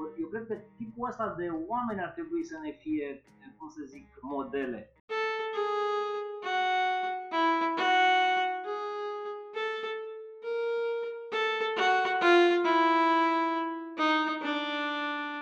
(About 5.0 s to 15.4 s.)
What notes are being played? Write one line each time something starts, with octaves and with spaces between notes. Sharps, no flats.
A4
G#4
F#4
E4
F#4
G#4
A4
A#4
A4
F#4
F4
E4
D#4
D4